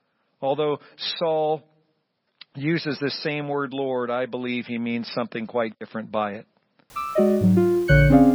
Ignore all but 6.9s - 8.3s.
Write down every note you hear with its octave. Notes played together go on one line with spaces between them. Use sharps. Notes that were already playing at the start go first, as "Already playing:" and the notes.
D6 E6
G#3 F#4 D5 D#5
G#2 F#3
F4
A#1 D3 C#5 F#6 G6 C#7
C4 C#4 G#4 D5 F5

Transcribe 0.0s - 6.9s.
Although Saul uses this same word Lord, I believe he means something quite different by it.